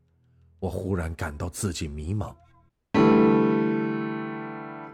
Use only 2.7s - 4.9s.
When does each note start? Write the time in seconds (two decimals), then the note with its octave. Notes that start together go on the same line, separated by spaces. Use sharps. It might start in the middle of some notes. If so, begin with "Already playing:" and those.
2.94 D3 E3 G3 A3